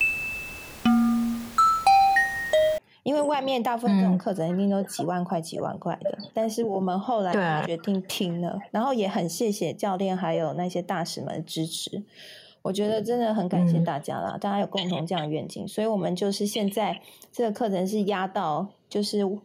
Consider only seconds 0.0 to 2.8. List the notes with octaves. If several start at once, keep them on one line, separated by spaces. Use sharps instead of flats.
E7
A#3
E6
G5
A#6
D#5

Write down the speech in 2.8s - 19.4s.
因为外面大部分这种课程一定都几万块、几万块的，但是我们后来决定听了，然后也很谢谢教练还有那些大使们的支持。我觉得真的很感谢大家啦，大家有共同这样的愿景，所以我们就是现在这个课程是压到就是